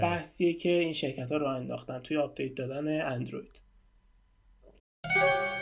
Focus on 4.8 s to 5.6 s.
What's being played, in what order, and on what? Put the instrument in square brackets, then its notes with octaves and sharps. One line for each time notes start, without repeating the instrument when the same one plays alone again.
[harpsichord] F5
F#5
G4
C#5
G5